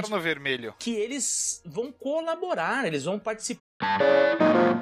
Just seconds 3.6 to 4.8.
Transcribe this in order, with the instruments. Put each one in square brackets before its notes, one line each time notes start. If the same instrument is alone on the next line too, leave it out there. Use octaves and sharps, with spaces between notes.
[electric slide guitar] G2 A5
[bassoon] C#3 [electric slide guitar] E4 D5
[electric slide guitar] F#2 A#2 F#3 [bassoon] D#4
[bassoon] F3